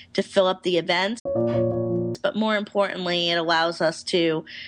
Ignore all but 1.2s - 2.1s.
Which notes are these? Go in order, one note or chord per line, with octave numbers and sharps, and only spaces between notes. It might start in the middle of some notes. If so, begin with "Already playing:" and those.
C#5
A#2 D5
A#2 C#5
A#2 C#5
F3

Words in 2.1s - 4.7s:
But more importantly, it allows us to,